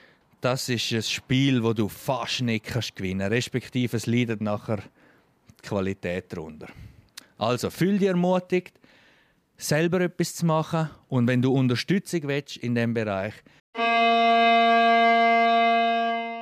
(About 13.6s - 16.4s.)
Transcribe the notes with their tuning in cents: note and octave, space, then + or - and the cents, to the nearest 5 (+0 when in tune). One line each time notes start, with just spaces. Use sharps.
A#3 -15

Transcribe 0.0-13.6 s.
das ist ein Spiel, wo du fast nicht kannst gewinnen respektive es leidet nachher die Qualität darunter. Also, fühl dich ermutigt, selber etwas zu machen und wenn du Unterstützung willst in diesem Bereich,